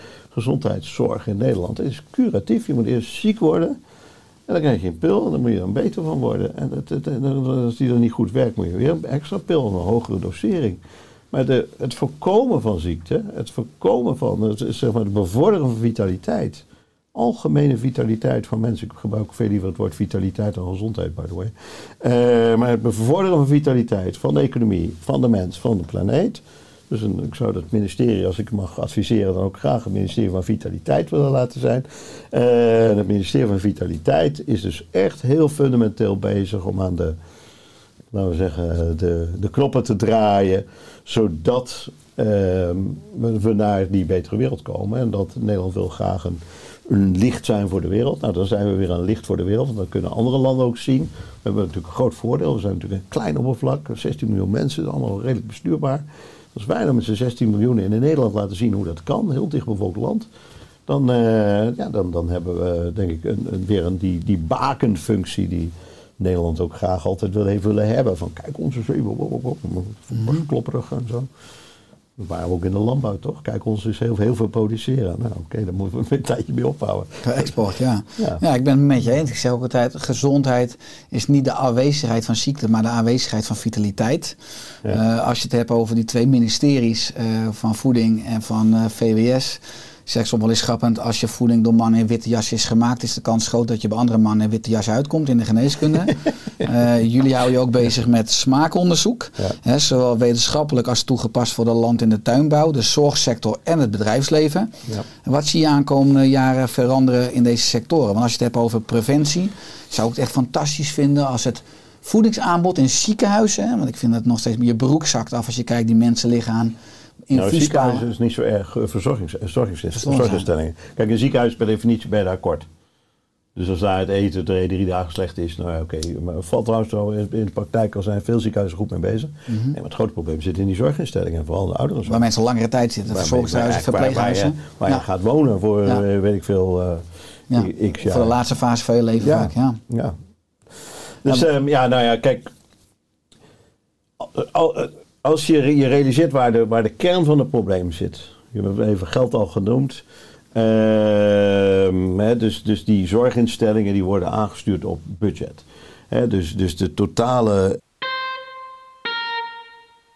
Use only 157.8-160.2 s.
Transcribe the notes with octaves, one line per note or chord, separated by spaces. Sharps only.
C5
A#4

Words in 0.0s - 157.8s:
gezondheidszorg in Nederland. Het is curatief. Je moet eerst ziek worden. En dan krijg je een pil en dan moet je er beter van worden. En als die dan niet goed werkt, moet je weer een extra pil, een hogere dosering. Maar het voorkomen van ziekte, het voorkomen van, het, zeg maar, de bevorderen van vitaliteit, algemene vitaliteit van mensen. Ik gebruik veel liever het woord vitaliteit dan gezondheid, by the way. Uh, maar het bevorderen van vitaliteit van de economie, van de mens, van de planeet. Dus een, ik zou dat ministerie, als ik mag adviseren, dan ook graag het ministerie van Vitaliteit willen laten zijn. Uh, het ministerie van Vitaliteit is dus echt heel fundamenteel bezig om aan de, laten we zeggen, de, de knoppen te draaien, zodat uh, we naar die betere wereld komen. En dat Nederland wil graag een een licht zijn voor de wereld. Nou, dan zijn we weer een licht voor de wereld. Want dan kunnen andere landen ook zien. We hebben natuurlijk een groot voordeel. We zijn natuurlijk een klein oppervlak. 16 miljoen mensen, allemaal redelijk bestuurbaar. Als wij dan met z'n 16 miljoen in Nederland laten zien hoe dat kan, heel dichtbevolkt land. Dan, uh, ja, dan, dan hebben we denk ik een, een, weer een, die, die bakenfunctie die Nederland ook graag altijd wil even willen hebben. Van kijk onze zeven, klopperig en zo. We waren ook in de landbouw, toch? Kijk, ons is heel, heel veel produceren. Nou, oké, okay, daar moeten we een tijdje mee ophouden. Export, ja. ja. ja. ik ben het met je eens. Ik zeg ook altijd, gezondheid is niet de aanwezigheid van ziekte, maar de aanwezigheid van vitaliteit. Ja. Uh, als je het hebt over die twee ministeries uh, van voeding en van uh, VWS zeg soms wel eens grappend, als je voeding door mannen in witte jas is gemaakt, is de kans groot dat je bij andere mannen in witte jas uitkomt in de geneeskunde. uh, jullie houden je ook bezig met smaakonderzoek, ja. hè, zowel wetenschappelijk als toegepast voor de land- en de tuinbouw, de zorgsector en het bedrijfsleven. Ja. En wat zie je aankomende jaren veranderen in deze sectoren? Want als je het hebt over preventie, zou ik het echt fantastisch vinden als het voedingsaanbod in ziekenhuizen, hè, want ik vind dat nog steeds je broek zakt af als je kijkt, die mensen liggen aan in nou, ziekenhuis is niet zo erg uh, verzorgings, verzorgingsinstellingen. Kijk, een ziekenhuis per definitie je daar kort. Dus als daar het eten twee, drie dagen slecht is, nou ja, oké. Okay. Maar het valt trouwens zo in, in de praktijk al zijn veel ziekenhuizen goed mee bezig. Mm -hmm. nee, maar het grote probleem zit in die zorginstellingen, vooral de ouderen. Waar mensen langere tijd zitten, verzorgingshuizen, verpleeghuizen. Waar, waar, je, waar je gaat wonen voor, ja. uh, weet ik veel, uh, ja. x jaar. Voor de laatste fase van je leven ja. vaak, ja. ja. Dus um, ja, nou ja, kijk. Al, al, als je je realiseert waar de, waar de kern van het probleem zit. Je hebt even geld al genoemd. Uh, hè, dus, dus die zorginstellingen die worden aangestuurd op budget. Hè, dus, dus de totale